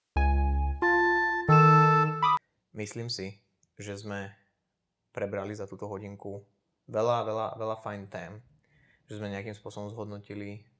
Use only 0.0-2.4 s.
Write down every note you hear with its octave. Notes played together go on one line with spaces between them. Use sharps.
C#2 G#5
F4 A5
D#3 A4 E7
B5 D6 D#6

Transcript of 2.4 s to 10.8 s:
myslím si, že sme prebrali za túto hodinku veľa, veľa, veľa fajn tém, že sme nejakým spôsobom zhodnotili